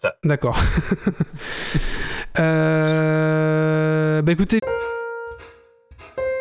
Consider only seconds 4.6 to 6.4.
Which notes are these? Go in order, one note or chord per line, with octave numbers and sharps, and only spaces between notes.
C5
A#4
C5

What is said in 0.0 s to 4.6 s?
ça. D'accord. Euh, Bah écoutez,